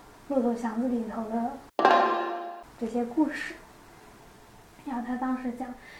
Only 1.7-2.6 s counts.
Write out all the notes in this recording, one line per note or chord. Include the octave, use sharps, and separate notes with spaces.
E3
C4
F4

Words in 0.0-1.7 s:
《骆驼祥子》里头的